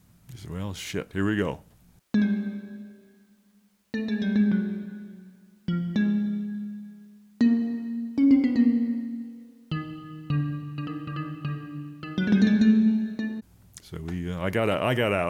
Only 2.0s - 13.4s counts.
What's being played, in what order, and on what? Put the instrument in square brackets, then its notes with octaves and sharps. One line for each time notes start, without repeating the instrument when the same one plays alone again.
[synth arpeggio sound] G#3
G3
A3
G#3
G3
G#3
F#3
F3
G#3
A#3
C#4
C4
B3
A#3
D#3
D3
D3
D#3
D3
D#3
D3
D#3
F#3
G#3
G3
A3
G#3
A3
A3